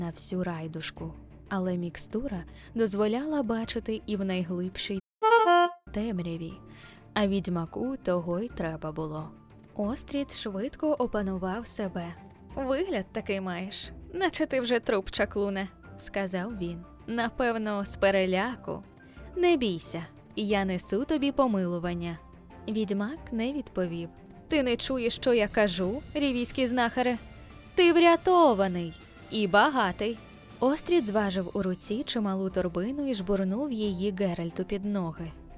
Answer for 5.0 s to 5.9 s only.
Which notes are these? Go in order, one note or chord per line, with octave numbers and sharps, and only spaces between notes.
A4
A#4
A4
F4